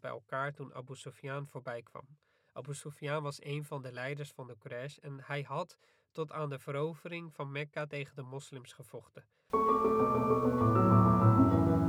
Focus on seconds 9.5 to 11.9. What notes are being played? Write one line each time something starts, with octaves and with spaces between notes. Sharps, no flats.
A3 C#6
A3 D6
A3 D6
B2 D6
A3 D6
A3 C#6
B3 C#6
A2 D6
F#3 E6
A2 D6
A2 D6
A2 E6
F#2
E3
E3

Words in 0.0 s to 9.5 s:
bij elkaar toen Abu Sufyan voorbij kwam. Abu Sufyan was een van de leiders van de Quraysh en hij had tot aan de verovering van Mekka tegen de moslims gevochten.